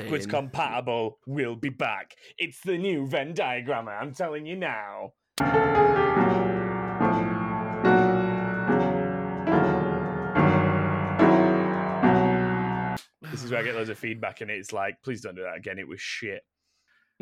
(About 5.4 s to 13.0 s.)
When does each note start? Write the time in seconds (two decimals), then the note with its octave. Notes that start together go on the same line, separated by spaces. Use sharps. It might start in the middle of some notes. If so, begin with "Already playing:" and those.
Already playing: E1 D2 C#3
5.54 A4
5.75 G#4
5.96 G4
6.16 C2 A#2 F#3
7.00 B1 A2 F3
7.84 B1 A#2 F#3 F#4
8.67 E2 C#3 F#3
9.47 E4
9.51 E1 D#2 D3 F#3 F4
10.35 G1 G2 D#3 F#3
11.19 G#1 G#2 D#3 F#3 E4
12.03 C2 B2 F#3